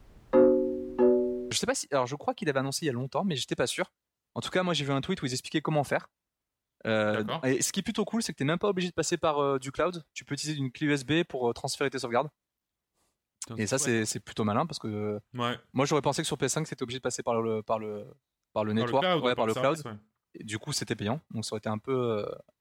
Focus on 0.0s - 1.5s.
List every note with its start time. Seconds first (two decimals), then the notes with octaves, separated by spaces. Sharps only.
0.33 B3 D4 F#4 C5
0.99 B3 F#4 B4 D5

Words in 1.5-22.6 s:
Je sais pas si alors je crois qu'il avait annoncé il y a longtemps, mais j'étais pas sûr. En tout cas, moi j'ai vu un tweet où ils expliquaient comment faire. Euh, et ce qui est plutôt cool, c'est que t'es même pas obligé de passer par euh, du cloud. Tu peux utiliser une clé USB pour euh, transférer tes sauvegardes. Et ça, c'est c'est plutôt malin parce que Ouais. moi j'aurais pensé que sur PS5 c'était obligé de passer par le par le par le Par le network, cloud, ouais, par le service, cloud. ouais. Et du coup, c'était payant, donc ça aurait été un peu euh,